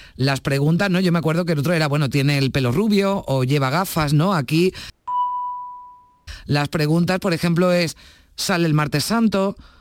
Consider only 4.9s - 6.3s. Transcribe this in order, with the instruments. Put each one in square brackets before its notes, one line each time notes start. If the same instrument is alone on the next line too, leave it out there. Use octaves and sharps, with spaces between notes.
[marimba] B5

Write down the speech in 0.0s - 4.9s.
las preguntas, ¿no? Yo me acuerdo que el otro era, bueno, tiene el pelo rubio o lleva gafas, ¿no? Aquí